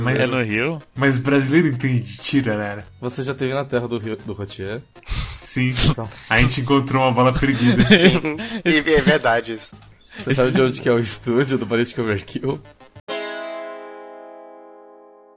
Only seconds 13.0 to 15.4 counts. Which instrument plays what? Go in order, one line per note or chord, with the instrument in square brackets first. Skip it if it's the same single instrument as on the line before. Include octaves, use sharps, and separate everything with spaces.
[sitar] G#3 C4 E4